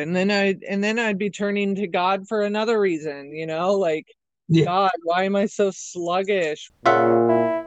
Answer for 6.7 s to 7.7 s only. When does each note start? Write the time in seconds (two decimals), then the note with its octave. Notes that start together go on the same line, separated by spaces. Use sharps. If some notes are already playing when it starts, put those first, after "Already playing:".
6.86 A#2 C#3 F4 E5 F#5
7.28 E4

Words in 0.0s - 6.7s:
And then I and then I'd be turning to God for another reason, you know, like yeah. God, why am I so sluggish?